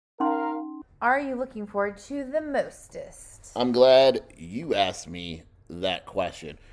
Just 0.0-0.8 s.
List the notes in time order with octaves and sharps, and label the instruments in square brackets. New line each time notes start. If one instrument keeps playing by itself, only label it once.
[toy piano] C#4 D#4 C6 [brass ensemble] A#4 F5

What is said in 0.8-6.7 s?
are you looking forward to the mostest? I'm glad you asked me that question.